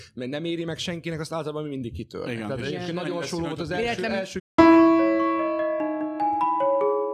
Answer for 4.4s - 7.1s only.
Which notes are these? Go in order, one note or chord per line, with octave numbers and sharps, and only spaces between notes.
E4 C#6
C#6
C#5
C#6
D#5
D#5
D#4
D#4
G#5
B5
C#5
G#4